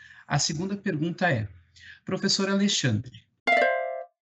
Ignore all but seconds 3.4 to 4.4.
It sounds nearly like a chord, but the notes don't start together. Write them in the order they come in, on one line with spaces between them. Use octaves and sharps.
F5 E5 D5 C5